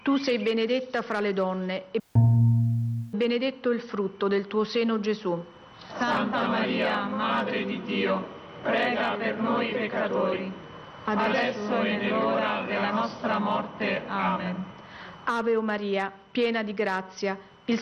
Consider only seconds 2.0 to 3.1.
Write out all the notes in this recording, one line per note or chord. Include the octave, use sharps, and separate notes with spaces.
A#2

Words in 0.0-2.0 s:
Tu sei benedetta fra le donne e